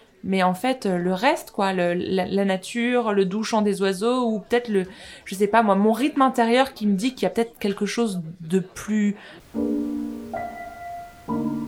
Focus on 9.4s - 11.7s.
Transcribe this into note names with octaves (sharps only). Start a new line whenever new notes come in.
A#3 D4 G#4 B4
F5 B6
D3 A#3 D#4 B5